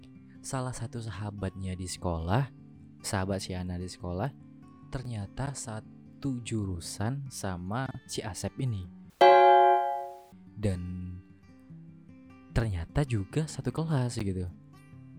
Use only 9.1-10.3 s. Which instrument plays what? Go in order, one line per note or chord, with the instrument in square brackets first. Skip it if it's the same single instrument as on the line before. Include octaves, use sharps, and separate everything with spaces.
[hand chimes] F#4 C#5 F5 G#5